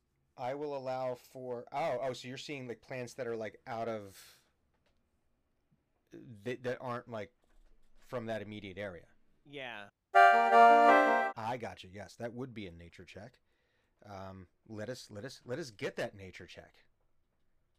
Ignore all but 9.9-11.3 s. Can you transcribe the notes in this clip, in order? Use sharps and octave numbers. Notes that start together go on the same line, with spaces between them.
G4 D5 F5
A#3
A#3 D5 F5
D4
G4 C5 E5
A#3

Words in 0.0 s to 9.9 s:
I will allow for. Oh, oh, so you're seeing like plants that are like out of that, that aren't like from that immediate area. Yeah.